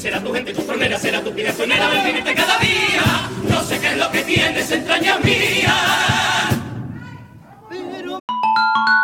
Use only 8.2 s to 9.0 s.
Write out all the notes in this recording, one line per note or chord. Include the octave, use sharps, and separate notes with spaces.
B5
A5
F6
C#6
F#6